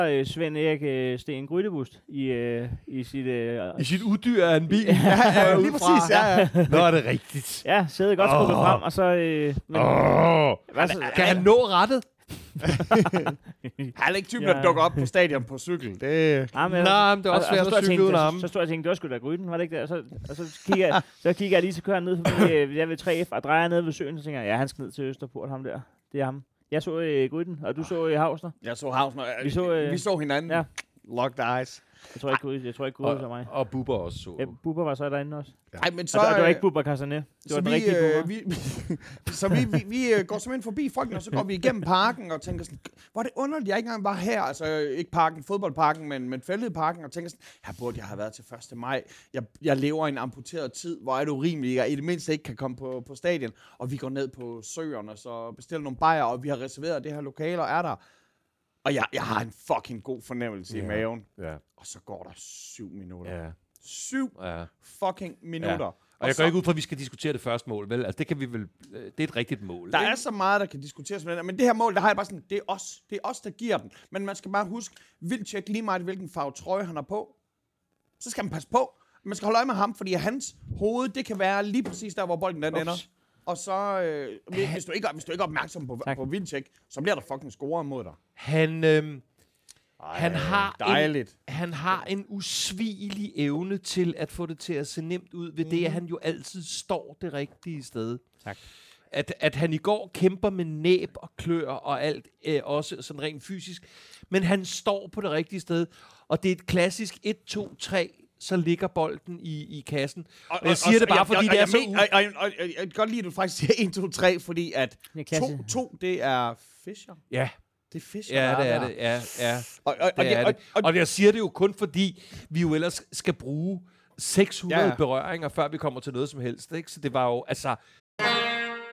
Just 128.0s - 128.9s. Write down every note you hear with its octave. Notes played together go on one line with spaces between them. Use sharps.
G#3
A#3